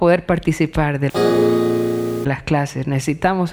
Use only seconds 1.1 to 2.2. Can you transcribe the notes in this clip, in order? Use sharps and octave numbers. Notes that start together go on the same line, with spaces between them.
F2 A#2 G#4 D#5 F#5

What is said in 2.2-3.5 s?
las clases. Necesitamos